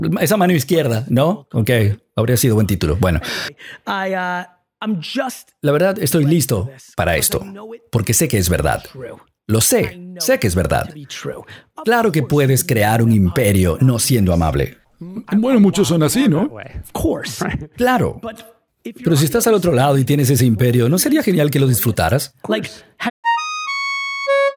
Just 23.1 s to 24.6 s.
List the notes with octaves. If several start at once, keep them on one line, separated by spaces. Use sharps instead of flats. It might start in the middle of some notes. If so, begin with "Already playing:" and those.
A#5
D#6
C#6
C#5